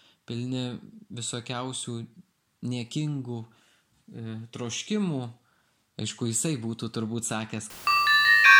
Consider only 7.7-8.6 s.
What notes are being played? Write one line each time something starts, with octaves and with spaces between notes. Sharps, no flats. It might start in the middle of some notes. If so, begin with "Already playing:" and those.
D6
A6
A#6
C#6 G6 G#6 D7 D#7